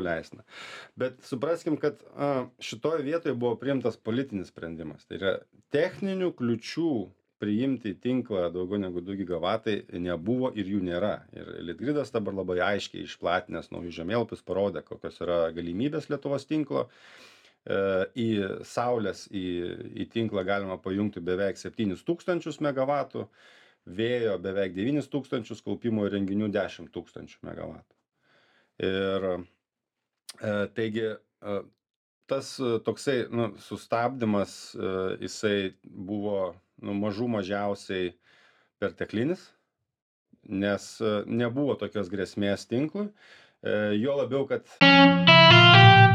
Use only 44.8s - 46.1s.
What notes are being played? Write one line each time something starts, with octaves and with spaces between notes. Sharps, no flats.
F3 C#4
F3
C#3 E4
A#2 F4
A#2 G4
A2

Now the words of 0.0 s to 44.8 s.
leistina. Bet supraskim kad šitoj vietoj buvo priimtas politinis sprendimas. Tai yra techninių kliūčių priimti į tinklą daugiau negu du gigavatai nebuvo ir jų nėra. Ir litgridas dabar labai aiškiai išplatinęs naujus žemėlapius parodė kokios yra galimybės lietuvos tinklo. Į saulės į į tinklą galima pajungti beveik septynis tūkstančius megavatų vėjo beveik devynis tūkstančius kaupimo įrenginių dešim tūkstančių megavatų. Ir taigi tas toksai nu sustabdymas jisai buvo nu mažų mažiausiai perteklinis nes nebuvo tokios grėsmės tinklui juo labiau kad